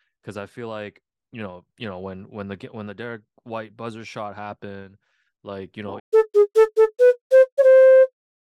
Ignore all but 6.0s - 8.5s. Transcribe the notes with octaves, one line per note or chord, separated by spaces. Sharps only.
A4
G#4
A4
A4
B4
C5
C#5
C5